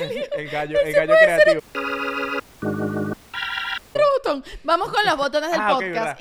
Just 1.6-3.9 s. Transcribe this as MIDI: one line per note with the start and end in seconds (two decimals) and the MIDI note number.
1.75 2.39 61
1.75 2.39 68
1.75 2.39 71
1.75 2.39 87
1.75 2.39 89
2.62 3.13 44
2.62 3.13 51
2.62 3.13 56
2.62 3.13 62
2.62 3.13 66
3.34 3.77 79
3.34 3.77 82
3.34 3.77 83
3.34 3.77 89
3.34 3.77 92